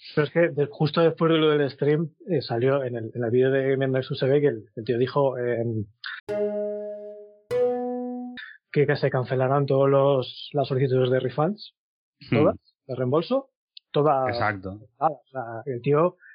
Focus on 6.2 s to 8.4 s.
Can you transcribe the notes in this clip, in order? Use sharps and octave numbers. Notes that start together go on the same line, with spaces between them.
G#3
B3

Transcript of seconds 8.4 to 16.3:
que, se cancelaran todos los las solicitudes de refunds, hmm. todas, de reembolso, todas. Exacto. o sea, el tío